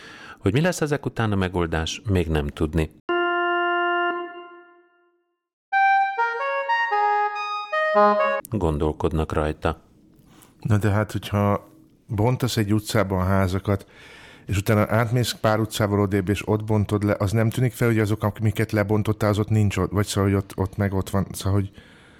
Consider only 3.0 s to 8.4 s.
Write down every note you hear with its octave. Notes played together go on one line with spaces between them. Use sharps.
F4
G5
A#4
C#5
A#5
G#4
D#6
D#5
G#3
C#5